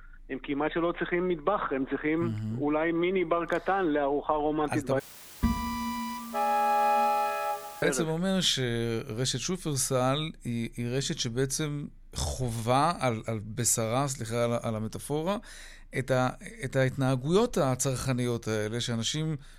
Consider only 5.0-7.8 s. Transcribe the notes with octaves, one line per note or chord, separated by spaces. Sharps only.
A#3 B5 D6
G#4 D5 E5 G#5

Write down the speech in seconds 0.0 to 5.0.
הם כמעט שלא צריכים מטבח, הם צריכים mm-hmm. אולי מיני בר קטן לארוחה רומנטית בערב.